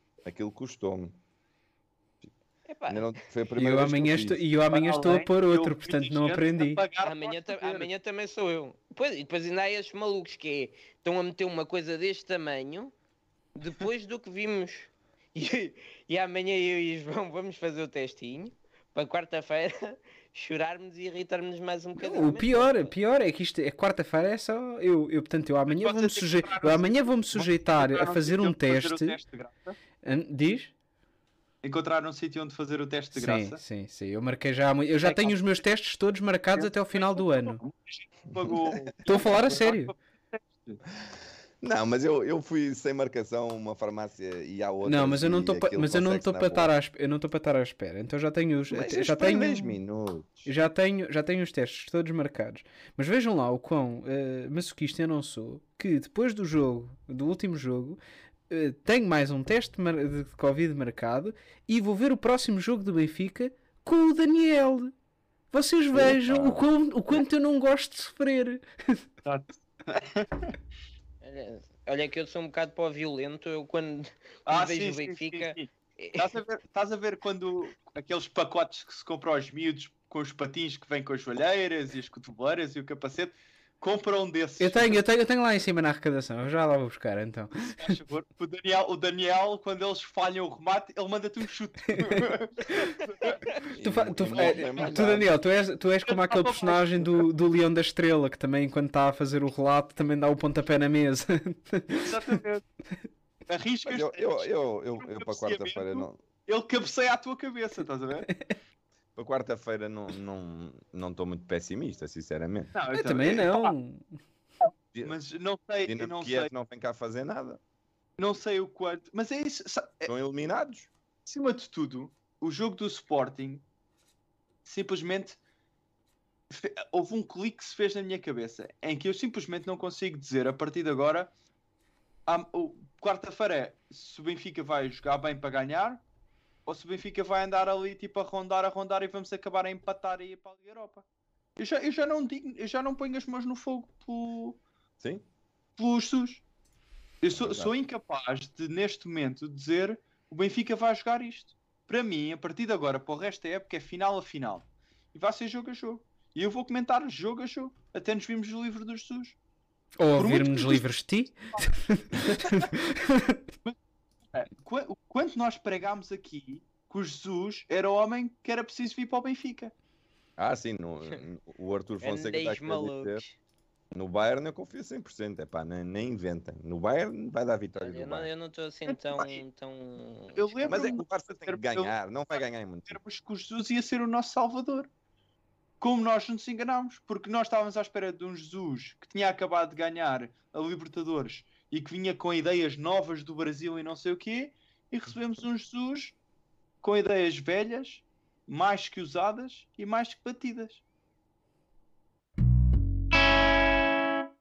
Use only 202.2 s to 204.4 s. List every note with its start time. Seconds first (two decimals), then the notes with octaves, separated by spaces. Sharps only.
202.38 B1 B2
202.73 F#1
203.13 C#4 E4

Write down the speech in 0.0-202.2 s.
Aquilo custou-me. Não- Foi a E primeira eu vez que amanhã, eu estou, e eu amanhã estou a pôr eu outro, portanto não aprendi. amanhã, amanhã também sou eu. Pois, e depois ainda há esses malucos que é, estão a meter uma coisa deste tamanho depois do que vimos. E, e amanhã eu e João vamos fazer o testinho para quarta-feira chorarmos e irritarmos mais um bocadinho. O pior, pronto. pior é que isto é quarta-feira é só eu, eu portanto eu amanhã vou-me suje... eu amanhã vou-me sujeitar a fazer um teste. o teste Diz? Encontrar um sítio onde fazer o teste de Sim, graça. sim, sim. Eu marquei já Eu já tenho os meus testes todos marcados até ao final do ano. Estou a falar a sério. Não, mas eu, eu fui sem marcação a uma farmácia e há outra. Não, mas eu não estou mas eu não estou para estar à espera. Eu não estou para estar à espera. Então já tenho os Mas já tenho 10 minutos. já tenho já tenho os testes todos marcados. Mas vejam lá o quão eh, masoquista eu não sou, que depois do jogo, do último jogo, eh, tenho mais um teste de Covid marcado e vou ver o próximo jogo do Benfica com o Daniel. Vocês vejam o, quão, o quanto eu não gosto de sofrer. Olha, olha que eu sou um bocado para o violento, eu quando Ah, vejo sim, o Benfica. sim, sim. Estás a, ver, estás a ver quando aqueles pacotes que se compram aos miúdos com os patins que vêm com as joelheiras e as cotoveleiras e o capacete? Compra um desses. Eu tenho, eu tenho, eu tenho lá em cima na arrecadação. Eu já lá vou buscar então. Faz favor. O Daniel, o Daniel, quando eles falham o remate, ele manda-te um chute. Tu, fa- tu, eh, é tu, nada. Daniel, tu és, tu és como aquele personagem do, do Leão da Estrela que também, quando está a fazer o relato, também dá o pontapé na mesa. Exatamente. Arriscas, eu, eu, eu, eu, eu para quarta-feira não. ele cabeceia à tua cabeça, estás a ver? Para quarta-feira não estou não, não estou muito pessimista, sinceramente. Não, Eu também não. Mas não sei, eu Dinamo não Kiev sei, não vem cá fazer nada. não sei o quanto. Mas é isso. é- Estão eliminados. acima de tudo, o jogo do Sporting simplesmente fe- houve um clique que se fez na minha cabeça em que eu simplesmente não consigo dizer a partir de agora quarta-feira é se o Benfica vai jogar bem para ganhar ou se o Benfica vai andar ali tipo a rondar, a rondar e vamos acabar a empatar e ir para a Liga Europa. Eu já, eu já não digo, eu já não ponho as mãos no fogo pelo, Sim? pelo Jesus. Eu sou, sou incapaz de, neste momento, dizer o Benfica vai jogar isto. Para mim, a partir de agora, para o resto da época, é final a final. E vai ser jogo a jogo. E eu vou comentar jogo a jogo. Até nos vimos o livro do Jesus. Ou ouvirmos livros de ti. Qu- o quanto nós pregámos aqui que o Jesus era o homem que era preciso vir para o Benfica. Ah, sim. No, o Arthur Fonseca está a dizer. No Bayern eu confio 100%. É pá, nem, nem inventem. No Bayern vai dar vitória Olha, do eu não- eu não estou assim tão. tão... Eu lembro Mas é que o Barça tem que ganhar. Não vai ganhar em muito. Éramos que o Jesus ia ser o nosso salvador. Como nós nos enganámos, porque nós estávamos à espera de um Jesus que tinha acabado de ganhar a Libertadores e que vinha com ideias novas do Brasil e não sei o quê, e recebemos um Jesus com ideias velhas, mais que usadas e mais que batidas.